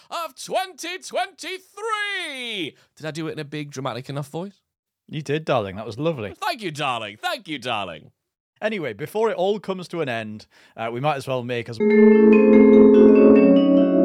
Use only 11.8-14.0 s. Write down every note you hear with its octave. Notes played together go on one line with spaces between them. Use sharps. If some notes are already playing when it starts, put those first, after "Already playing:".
Already playing: A3 G#4
A3 A4
C#4 E4
C4 C5
A3 G#4
G#4
C#4 E4 F#4
D#5
C#4 C#5
F#3 C#4 C#5
D#4 D#5
C#4 E4 F#4 E5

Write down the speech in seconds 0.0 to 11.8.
of 2023. Did I do it in a big, dramatic enough voice? You did, darling. That was lovely. Thank you, darling. Thank you, darling. Anyway, before it all comes to an end, uh, we might as well make as